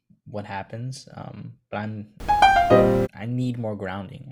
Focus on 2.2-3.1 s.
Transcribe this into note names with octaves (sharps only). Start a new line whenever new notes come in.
G#5
G5
F5
A#2 G3 C4 D#5